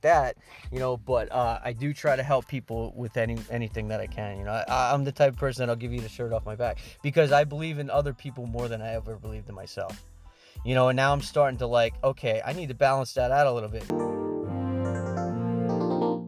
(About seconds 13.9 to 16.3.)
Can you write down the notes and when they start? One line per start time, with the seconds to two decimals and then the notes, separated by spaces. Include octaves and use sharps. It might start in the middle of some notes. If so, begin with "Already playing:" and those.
Already playing: G2 D#3 A#3 D#4 F4 G4 A4
13.99 A#4 D5
14.42 G2 F3 C4
14.85 A#4 D5
14.95 A4 C5
15.06 G4 A#4
15.17 F4 A4
15.27 A#2 F3 A#3
15.69 D#4 G4
15.80 D4 F4
15.90 C4 D#4
16.01 A#3 D4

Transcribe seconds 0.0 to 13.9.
that. You know, but uh, I do try to help people with any anything that I can. You know, I, I'm the type of person that'll give you the shirt off my back because I believe in other people more than I ever believed in myself. You know, and now I'm starting to like, okay, I need to balance that out a little bit.